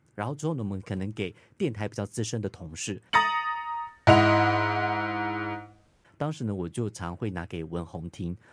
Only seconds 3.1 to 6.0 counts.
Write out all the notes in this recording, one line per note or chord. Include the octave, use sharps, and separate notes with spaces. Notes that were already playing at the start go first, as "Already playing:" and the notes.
A#5 D#6 A6 A#6 C#7 F#7
G#2 E4 D#5 F#5 F7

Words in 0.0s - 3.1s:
然后之后呢，我们可能给电台比较资深的同事。